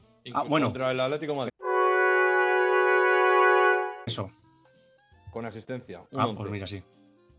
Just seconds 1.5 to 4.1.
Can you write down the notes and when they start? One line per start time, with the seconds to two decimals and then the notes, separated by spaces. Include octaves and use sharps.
1.63 F#4 G#4 B4 C#5